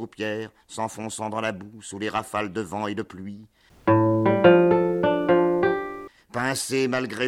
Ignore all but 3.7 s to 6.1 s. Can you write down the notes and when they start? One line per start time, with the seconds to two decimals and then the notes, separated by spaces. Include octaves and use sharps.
3.87 A2
4.26 G3
4.44 F3
4.71 A4
5.03 D4
5.29 F3
5.63 G4